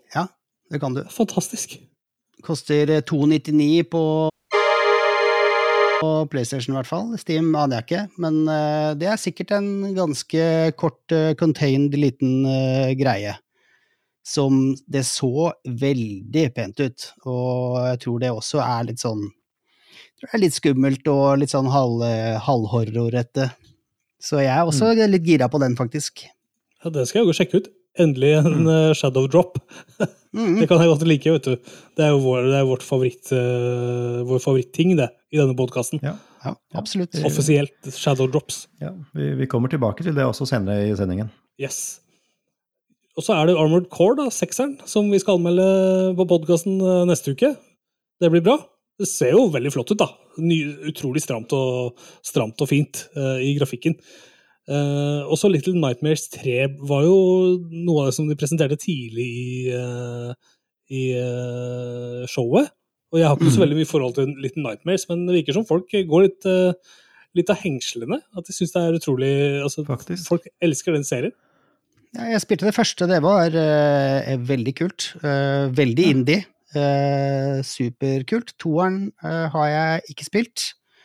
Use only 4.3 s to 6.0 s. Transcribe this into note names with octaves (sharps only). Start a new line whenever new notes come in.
G#4 A#4 D5 D#5 C6 C7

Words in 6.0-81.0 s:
PlayStation i hvert fall. Steam aner jeg ikke, men uh, det er sikkert en ganske kort, uh, contained liten uh, greie. Som det så veldig pent ut, og jeg tror det også er litt sånn det er litt skummelt og litt sånn halv, halvhorrorete. Så jeg er også litt gira på den, faktisk. Ja, Det skal jeg jo sjekke ut. Endelig en mm. shadow drop. Mhm. Det kan jeg godt like, vet du. Det er jo vår, det er vårt favoritt, uh, vår favoritting det, i denne podkasten. Ja. Ja, absolutt. Offisielt shadow drops. ja vi, vi kommer tilbake til det også senere i sendingen. Yes. Og så er det Armored Core, da, sekseren, som vi skal anmelde på podkasten neste uke. Det blir bra. Det ser jo veldig flott ut, da. Ny, utrolig stramt og, stramt og fint uh, i grafikken. Uh, også Little Nightmares 3 var jo noe av det som de presenterte tidlig i, uh, i uh, showet. Og jeg har ikke så Mm. veldig mye forhold til Little Nightmares, men det virker som folk går litt, litt av hengslene. At de syns det er utrolig altså, Faktisk. Folk elsker den serien. Ja, jeg spilte det første, det var veldig kult. Eh, veldig indie. Eh, superkult. Toeren eh, har jeg ikke spilt.